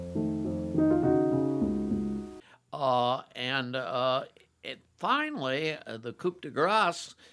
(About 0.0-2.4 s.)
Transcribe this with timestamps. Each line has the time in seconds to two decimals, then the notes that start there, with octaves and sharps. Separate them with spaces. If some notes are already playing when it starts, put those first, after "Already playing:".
Already playing: F2
0.15 D#3 A3
0.45 F2
0.74 D#3 D#4
0.90 F4
1.03 C#3 D#4 F#4
1.32 C#3
1.61 C#2
1.91 C#2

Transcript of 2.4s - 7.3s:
Uh, and uh, it, finally, uh, the coup de grace